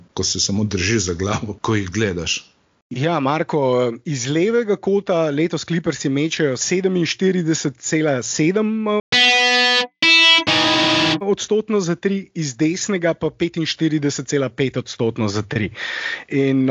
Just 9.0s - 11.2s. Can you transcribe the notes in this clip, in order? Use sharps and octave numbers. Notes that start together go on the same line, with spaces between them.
B3
E4
D#3 E3